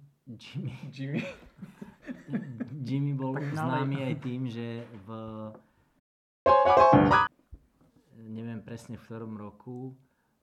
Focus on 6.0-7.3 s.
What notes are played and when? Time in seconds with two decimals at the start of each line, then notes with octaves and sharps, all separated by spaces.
6.46 C5 C#5 G#5 C6
6.65 C#5 F#5 G#5 B5 D6
6.77 C5 E5 G#5 C#6
6.92 F1 D2 G2
7.11 A#5 B5 D6 D#6 F#6 G#6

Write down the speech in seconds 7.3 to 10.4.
neviem presne v ktorom roku